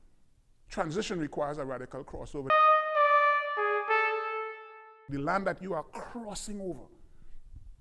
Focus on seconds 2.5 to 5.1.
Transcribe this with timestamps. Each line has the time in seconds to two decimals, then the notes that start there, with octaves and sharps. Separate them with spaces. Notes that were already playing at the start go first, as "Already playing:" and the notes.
Already playing: D#5
2.96 D5
3.57 G#4
3.89 A4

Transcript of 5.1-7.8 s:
The land that you are crossing over